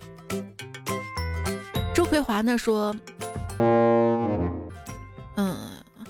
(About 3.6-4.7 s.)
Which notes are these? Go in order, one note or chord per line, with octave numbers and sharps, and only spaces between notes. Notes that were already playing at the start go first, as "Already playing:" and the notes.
Already playing: A#2
G#2
F2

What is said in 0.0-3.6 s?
周葵华呢说，